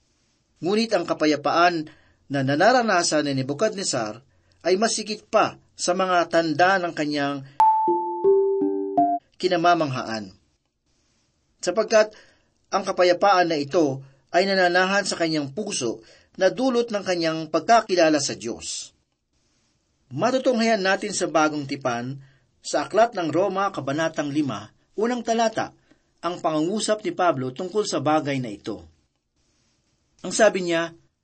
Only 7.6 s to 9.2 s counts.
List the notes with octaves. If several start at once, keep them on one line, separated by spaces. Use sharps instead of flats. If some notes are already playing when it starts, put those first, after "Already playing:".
Already playing: A5
F4
G4
D4
D4 F5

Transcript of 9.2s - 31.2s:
kinamamanghaan. Sapagkat ang kapayapaan na ito ay nananahan sa kanyang puso na dulot ng kanyang pagkakilala sa Diyos. Matutunghayan natin sa bagong tipan sa Aklat ng Roma, Kabanatang 5, unang talata, ang pangungusap ni Pablo tungkol sa bagay na ito. Ang sabi niya,